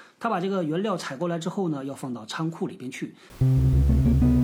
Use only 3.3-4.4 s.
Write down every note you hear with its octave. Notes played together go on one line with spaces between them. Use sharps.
C3
C#2
C#2
C3 A3
C#2 A#3
C3 B3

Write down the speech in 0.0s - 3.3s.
他把这个原料采过来之后呢，要放到仓库里边去。